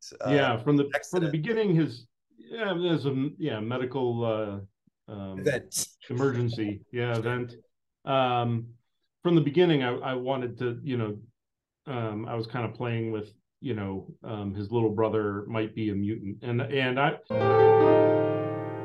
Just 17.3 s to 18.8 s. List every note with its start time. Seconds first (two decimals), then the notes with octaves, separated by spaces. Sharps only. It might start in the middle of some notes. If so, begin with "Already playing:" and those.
Already playing: A2 A#4 C5
17.41 G4
17.50 A4
17.59 G4
17.80 D#4
17.86 F4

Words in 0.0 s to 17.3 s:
uh, yeah from the accident. from the beginning his yeah there's a yeah medical uh um, event emergency yeah event um from the beginning I, I wanted to you know um i was kind of playing with you know um, his little brother might be a mutant and and i